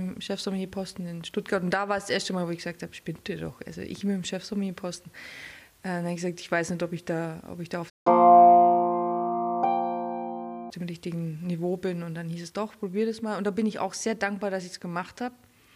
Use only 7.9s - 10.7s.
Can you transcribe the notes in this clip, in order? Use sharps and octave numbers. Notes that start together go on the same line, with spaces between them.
F3 A#3 C5
G5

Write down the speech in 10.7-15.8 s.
dem richtigen Niveau bin. Und dann hieß es doch, probier das mal. Und da bin ich auch sehr dankbar, dass ich es gemacht habe.